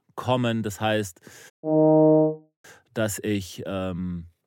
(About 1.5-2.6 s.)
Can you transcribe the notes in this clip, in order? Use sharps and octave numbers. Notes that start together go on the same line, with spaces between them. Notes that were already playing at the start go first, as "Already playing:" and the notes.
D#3